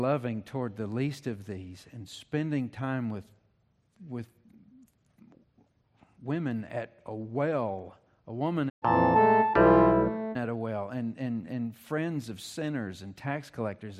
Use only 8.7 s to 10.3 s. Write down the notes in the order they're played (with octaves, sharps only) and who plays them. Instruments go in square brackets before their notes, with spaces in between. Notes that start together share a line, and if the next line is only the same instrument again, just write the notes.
[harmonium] F2 E3 A5 [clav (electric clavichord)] A#2
[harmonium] G#3 A3 A4 [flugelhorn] A5
[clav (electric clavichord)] B1 G3 [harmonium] E3 F4 [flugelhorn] E4
[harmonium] A3